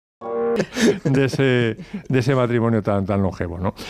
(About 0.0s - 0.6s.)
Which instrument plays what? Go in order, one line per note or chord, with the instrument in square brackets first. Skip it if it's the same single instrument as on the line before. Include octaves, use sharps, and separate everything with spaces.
[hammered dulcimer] A#2 G3 A#3 C#5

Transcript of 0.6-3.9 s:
De ese, de ese matrimonio tan, tan longevo, ¿no?